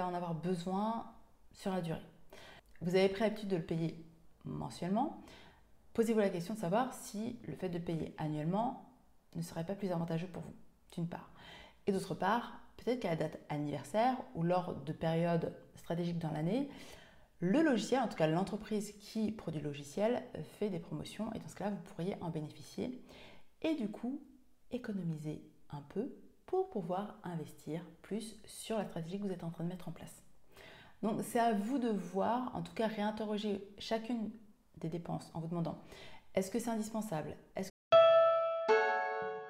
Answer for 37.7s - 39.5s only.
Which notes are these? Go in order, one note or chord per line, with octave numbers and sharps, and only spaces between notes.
D5 E5
A4 C#5 F#5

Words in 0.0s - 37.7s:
en avoir besoin sur la durée. Vous avez pris l'habitude de le payer mensuellement. Posez-vous la question de savoir si le fait de payer annuellement ne serait pas plus avantageux pour vous, d'une part. Et d'autre part, peut-être qu'à la date anniversaire ou lors de périodes stratégiques dans l'année, le logiciel, en tout cas l'entreprise qui produit le logiciel, fait des promotions et dans ce cas-là, vous pourriez en bénéficier et du coup économiser un peu pour pouvoir investir plus sur la stratégie que vous êtes en train de mettre en place. Donc c'est à vous de voir, en tout cas réinterroger chacune des dépenses en vous demandant est-ce que c'est indispensable? Est-ce